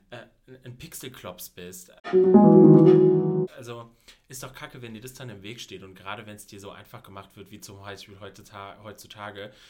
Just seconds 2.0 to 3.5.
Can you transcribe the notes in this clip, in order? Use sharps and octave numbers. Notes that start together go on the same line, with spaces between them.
F#3
F#3
G#3
E3
F#3
D#3
E3
F#3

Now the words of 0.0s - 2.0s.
äh, ein Pixelklops bist.